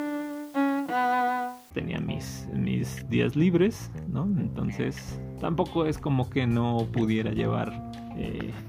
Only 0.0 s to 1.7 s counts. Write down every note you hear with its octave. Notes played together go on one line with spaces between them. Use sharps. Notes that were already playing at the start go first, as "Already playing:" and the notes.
Already playing: D4
C#4
B3